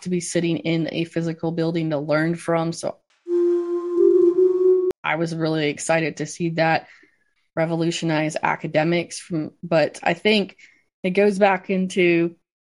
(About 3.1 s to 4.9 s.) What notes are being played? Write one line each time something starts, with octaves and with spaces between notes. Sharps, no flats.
F4
G4
F#4
F4
F#4